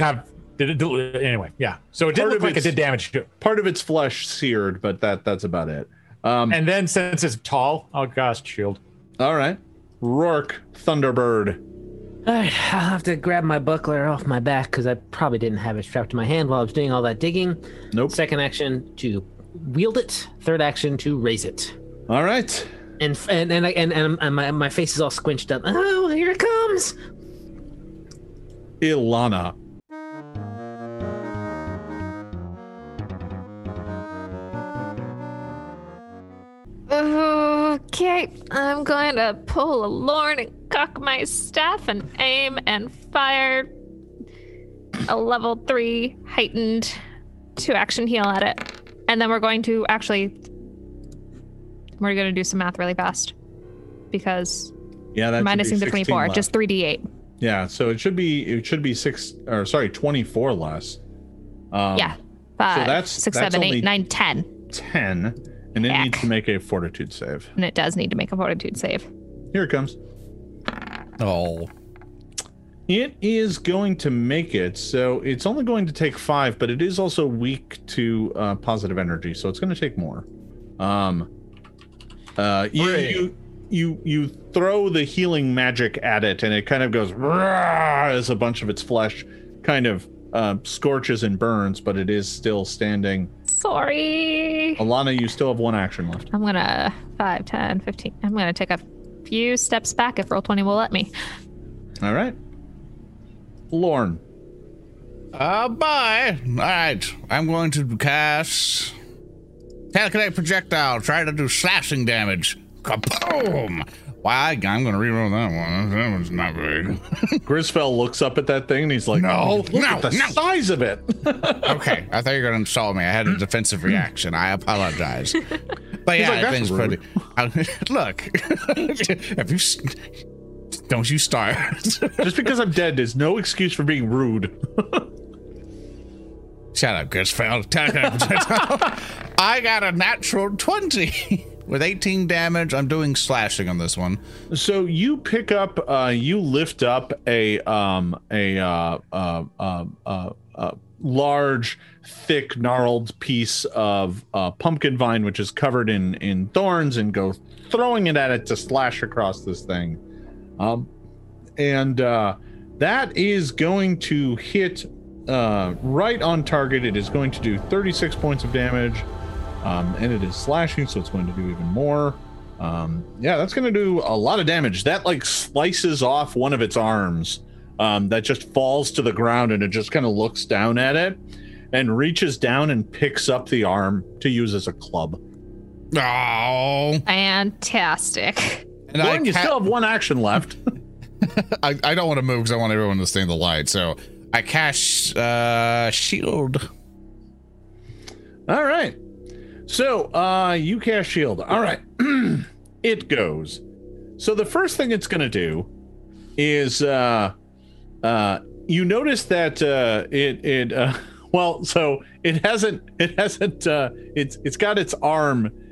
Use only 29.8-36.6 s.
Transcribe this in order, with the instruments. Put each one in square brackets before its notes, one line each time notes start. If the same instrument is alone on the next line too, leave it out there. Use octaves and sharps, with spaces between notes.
[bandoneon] D#4
D3
[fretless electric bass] G#2 [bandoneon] A#3
[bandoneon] A#2
A#2
[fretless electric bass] F#2 [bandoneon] G#3
[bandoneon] D#4
[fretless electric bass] G#2
[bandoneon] D#2
[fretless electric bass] F#2 [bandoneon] G#3
[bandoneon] D#4
[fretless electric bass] F#2
[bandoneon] G#2
[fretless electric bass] F2 [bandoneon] F#3
[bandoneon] A#3
D2
[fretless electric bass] G#2 [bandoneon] B3
[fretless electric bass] F#2
[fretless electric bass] F2 [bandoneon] G#2
[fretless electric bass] F#2
[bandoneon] G#2
[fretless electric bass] F#2 [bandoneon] G#3
[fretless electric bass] F2
[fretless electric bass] F#2 [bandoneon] D#4
[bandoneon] F#2
[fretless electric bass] F2 [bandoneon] F#3
[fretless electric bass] A#2 [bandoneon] D4
[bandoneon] G#2 [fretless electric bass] B2
[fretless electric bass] B2 [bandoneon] F#3
[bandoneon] D4
D#2
F3
A#3
F#2
B3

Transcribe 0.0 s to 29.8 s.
have did it do anyway? Yeah. So it did Part look like it did damage to it. Part of its flesh seared, but that that's about it. Um, And then since it's tall, oh gosh, shield. all right. Rourke, Thunderbird. All right, I'll have to grab my buckler off my back because I probably didn't have it strapped to my hand while I was doing all that digging. Nope. Second action to wield it. Third action to raise it. All right. And and and I- and, and, and my, my face is all squinched up. Oh, here it comes! Ilana.